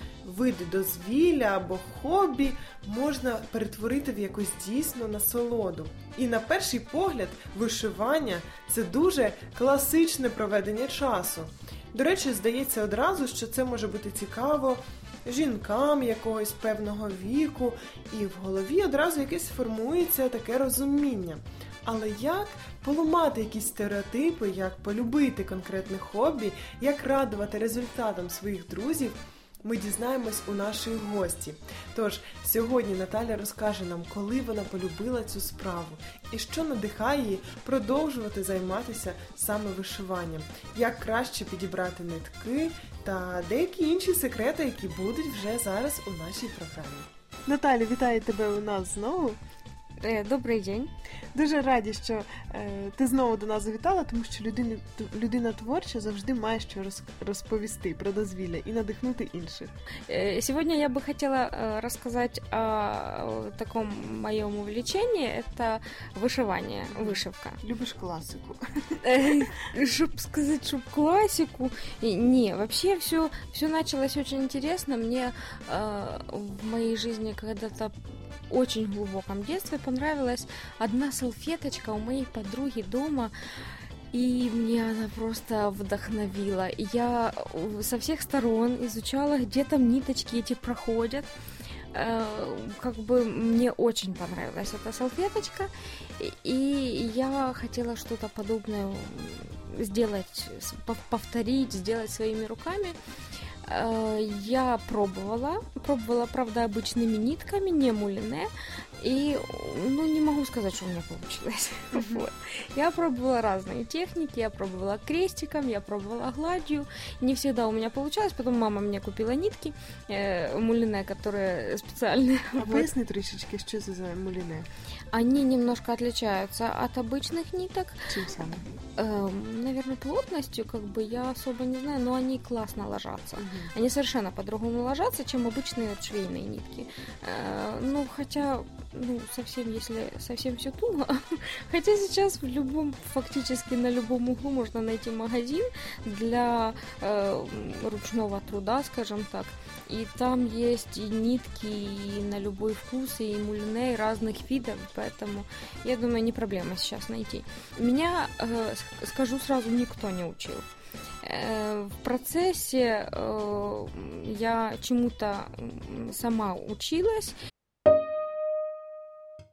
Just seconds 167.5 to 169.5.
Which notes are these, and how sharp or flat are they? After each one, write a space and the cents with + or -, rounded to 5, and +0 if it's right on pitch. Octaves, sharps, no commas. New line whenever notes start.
D#5 -15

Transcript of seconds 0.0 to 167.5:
види дозвілля або хобі можна перетворити в якусь дійсну насолоду. І на перший погляд, вишивання це дуже класичне проведення часу. До речі, здається одразу, що це може бути цікаво жінкам якогось певного віку, і в голові одразу якесь формується таке розуміння. Але як поламати якісь стереотипи, як полюбити конкретне хобі, як радувати результатам своїх друзів? Ми дізнаємось у нашої гості. Тож сьогодні Наталя розкаже нам, коли вона полюбила цю справу і що надихає її продовжувати займатися саме вишиванням, як краще підібрати нитки та деякі інші секрети, які будуть вже зараз у нашій програмі. Наталя, вітаю тебе у нас знову. Е, добрий день. Дуже раді, що е, ти знову до нас завітала, тому що людина, людина творча завжди має що розповісти про дозвілля і надихнути інших. Е, Сьогодні я би хотіла е, розказати о такому моєму увлечении. Это вышивание, вышивка. Любишь классику? Чтобы сказать, чтобы классику, не, вообще все, все началось очень интересно. Мне в моей жизни когда-то очень глубоком детстве понравилась одна салфеточка у моей подруги дома. И мне она просто вдохновила. Я со всех сторон изучала, где там ниточки эти проходят. Э, как бы мне очень понравилась эта салфеточка, и я хотела что-то подобное сделать, повторить, сделать своими руками. Э, я пробовала, пробовала, правда, обычными нитками, не мулине, и, ну, не могу сказать, что у меня получилось. Mm-hmm. Вот. Я пробовала разные техники, я пробовала крестиком, я пробовала гладью. Не всегда у меня получалось, потом мама мне купила нитки э, мулине, которые специальные. А вот. поясни трішечки, что это за мулине? Они немножко отличаются от обычных ниток. Чем самым? Э, наверное, плотностью, как бы, я особо не знаю, но они классно ложатся. Mm-hmm. Они совершенно по-другому ложатся, чем обычные швейные нитки. Э, ну, хотя ну, совсем, если совсем все туго. Хотя сейчас в любом, фактически на любом углу можно найти магазин для э, ручного труда, скажем так. И там есть и нитки и на любой вкус, и мулине, и разных видов, поэтому я думаю, не проблема сейчас найти. Меня, э, скажу сразу, никто не учил. Э, в процессе э, я чему-то сама училась,